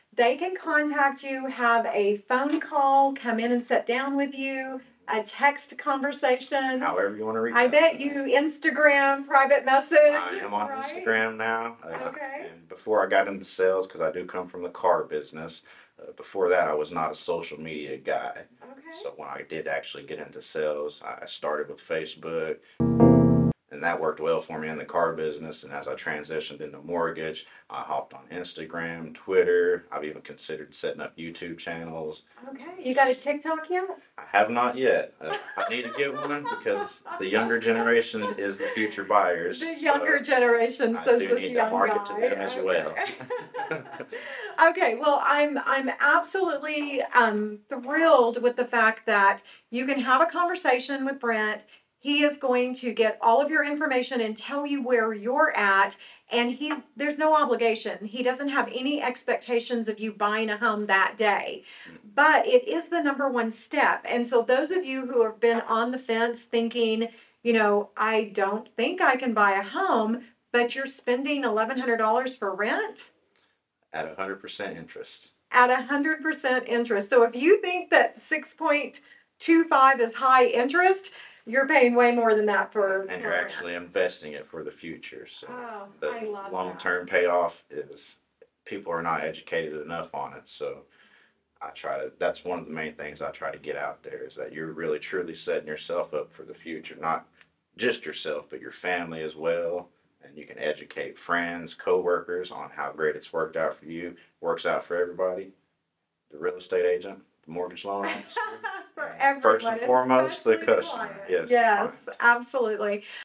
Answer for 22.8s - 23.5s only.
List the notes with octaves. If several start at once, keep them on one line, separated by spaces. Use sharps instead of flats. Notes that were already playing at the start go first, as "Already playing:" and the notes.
Already playing: E2 C3 E3 A#3
E2 C3 E3 A#3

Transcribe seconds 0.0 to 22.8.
they can contact you, have a phone call, come in and sit down with you, a text conversation. However, you want to reach. I bet you Instagram private message. I am on right? Instagram now. uh, Okay. And before I got into sales, because I do come from the car business, uh, before that I was not a social media guy. Okay. So when I did actually get into sales, I started with Facebook,